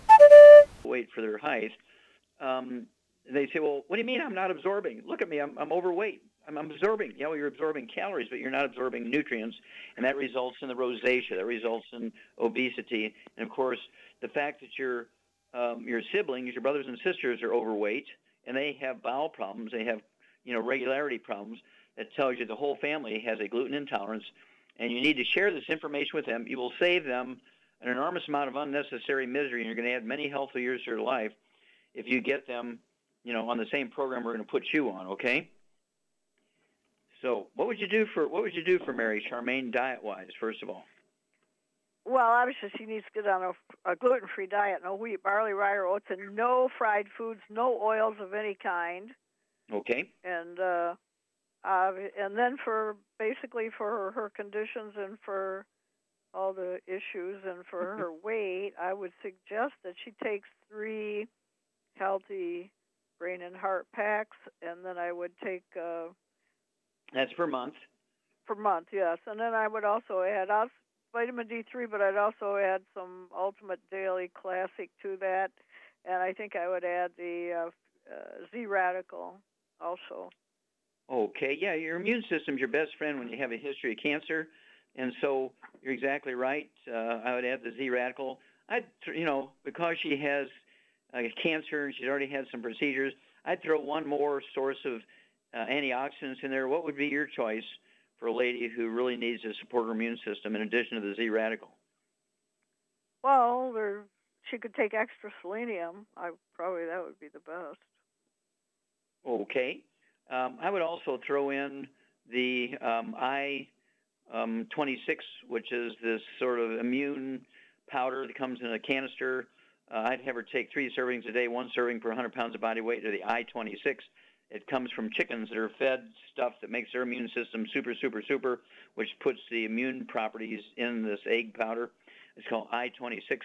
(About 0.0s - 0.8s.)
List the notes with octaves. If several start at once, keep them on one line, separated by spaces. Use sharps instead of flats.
A5
D5
D5